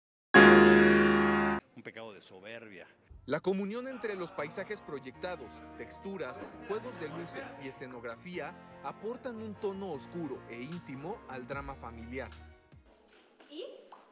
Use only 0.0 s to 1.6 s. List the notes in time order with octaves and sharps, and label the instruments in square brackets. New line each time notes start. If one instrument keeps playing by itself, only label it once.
[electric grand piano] D#2 G#3 C#4 F4 F#4 G#6